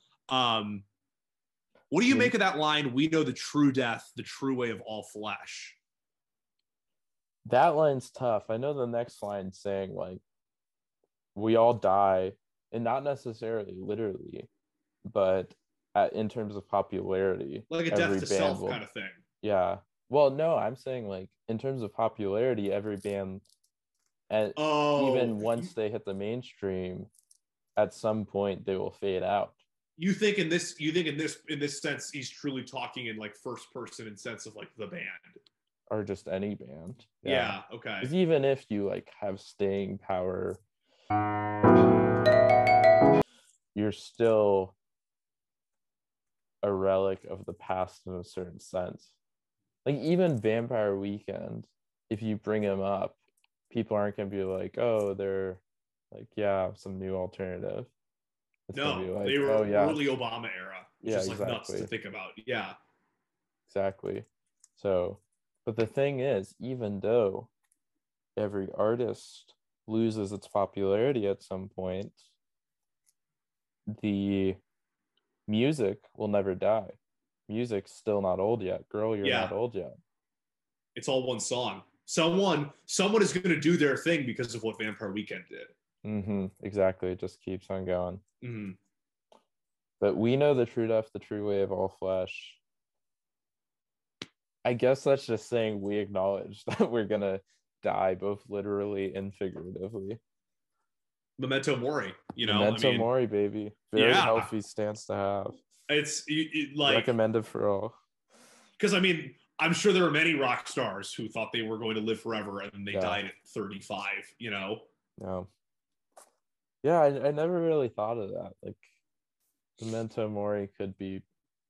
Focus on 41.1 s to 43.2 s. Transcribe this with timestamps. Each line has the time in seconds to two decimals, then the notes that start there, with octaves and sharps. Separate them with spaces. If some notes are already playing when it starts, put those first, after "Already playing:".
Already playing: G#2 F#5
41.63 B1 A2 F#3 B3
42.26 D#5
42.32 E5
42.50 F#5
42.67 F#5
42.84 E5
43.01 C#3 E3 G#3